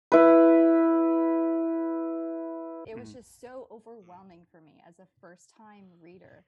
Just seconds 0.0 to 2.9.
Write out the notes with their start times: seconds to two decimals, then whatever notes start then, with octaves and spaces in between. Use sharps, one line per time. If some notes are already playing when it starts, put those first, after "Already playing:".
0.12 E4 B4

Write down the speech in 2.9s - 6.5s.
It was Mhm. just so overwhelming for me as a first time reader.